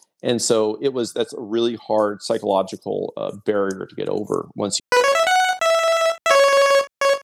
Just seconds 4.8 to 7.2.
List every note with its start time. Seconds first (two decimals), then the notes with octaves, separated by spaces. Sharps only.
4.92 B4
5.04 C#5
5.15 E5
5.27 F#5
5.61 E5
6.25 E5
6.31 C#5
7.00 C#5